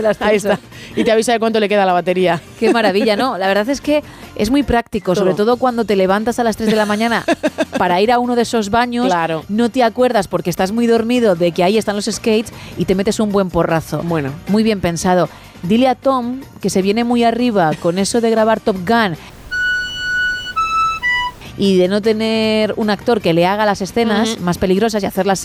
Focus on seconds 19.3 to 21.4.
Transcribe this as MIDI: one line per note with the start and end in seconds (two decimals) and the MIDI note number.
19.52 20.50 90
20.57 20.97 88
21.03 21.27 83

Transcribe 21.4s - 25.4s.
y de no tener un actor que le haga las escenas más peligrosas y hacerlas